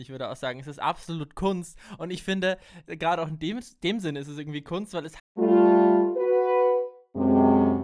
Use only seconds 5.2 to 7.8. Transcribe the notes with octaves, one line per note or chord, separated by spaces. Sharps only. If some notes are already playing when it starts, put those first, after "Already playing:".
G3 A3 F4
F#4 B4
F#2 C3 G#3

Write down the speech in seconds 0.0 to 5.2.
Ich würde auch sagen, es ist absolut Kunst. Und ich finde, gerade auch in dem, dem Sinne ist es irgendwie Kunst, weil es